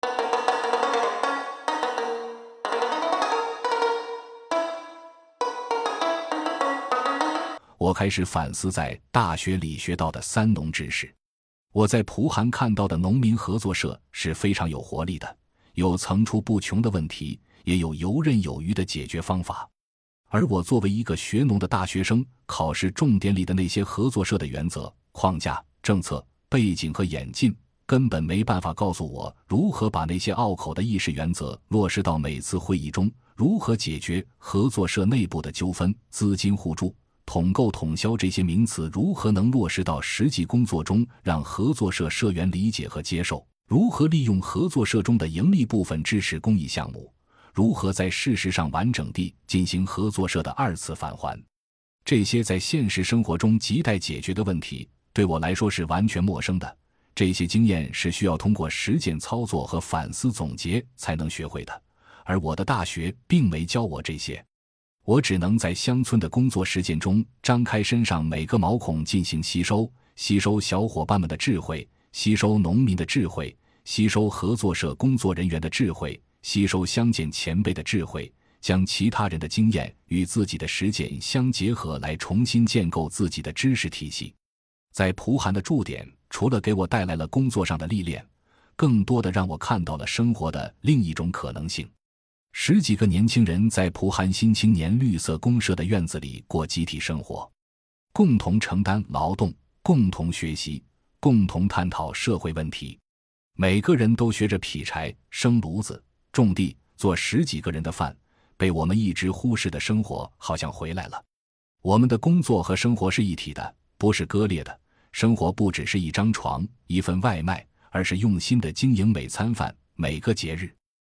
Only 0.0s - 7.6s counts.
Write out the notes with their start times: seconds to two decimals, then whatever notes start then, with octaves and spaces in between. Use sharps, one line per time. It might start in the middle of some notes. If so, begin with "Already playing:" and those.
0.03 B3
0.19 A#3
0.33 B3
0.48 B3
0.64 A#3
0.73 B3
0.83 C#4
0.93 A#3
1.03 G#3
1.23 C#4
1.68 D#4
1.83 B3
1.98 A#3
2.65 G#3
2.72 A#3
2.82 B3
2.92 D#4
3.02 E4
3.12 F#4
3.22 G#4
3.32 A#4
3.64 B4
3.71 A#4
3.82 A#4
4.51 E4
5.41 B4
5.71 A#4
5.86 G#4
6.01 E4
6.32 D#4
6.46 E4
6.61 C#4
6.92 B3
7.06 C#4
7.21 D#4
7.35 E4